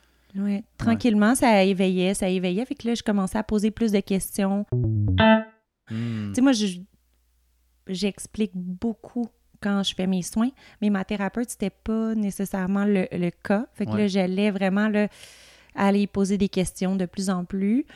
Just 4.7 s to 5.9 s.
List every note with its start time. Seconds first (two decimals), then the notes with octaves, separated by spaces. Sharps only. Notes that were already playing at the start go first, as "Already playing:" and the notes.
4.72 B2
4.84 A2
4.96 G#2
5.08 F#2
5.20 A3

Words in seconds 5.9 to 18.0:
Hmm. Tu sais, moi, je- j'explique beaucoup quand je fais mes soins, mais ma thérapeute, c'était pas nécessairement le, le cas. Fait que là, j'allais vraiment là, aller poser des questions de plus en plus.